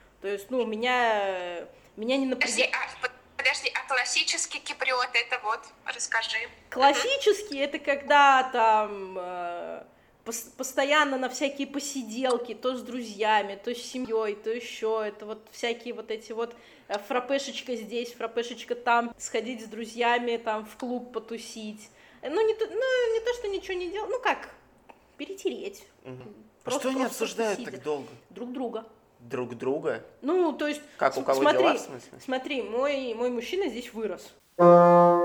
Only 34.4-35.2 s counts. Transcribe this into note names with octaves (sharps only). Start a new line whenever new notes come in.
F3